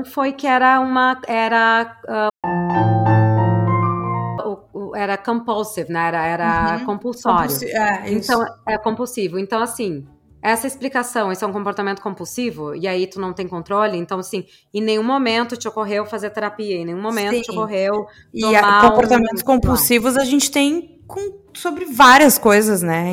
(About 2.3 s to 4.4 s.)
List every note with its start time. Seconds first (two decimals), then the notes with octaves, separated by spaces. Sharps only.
2.44 F3 A5
2.70 A5
2.75 A2 G5
3.05 A2 A5
3.36 F3 A#5
3.67 F3 C6
3.83 D6
3.98 A#2
4.04 C6
4.14 A#5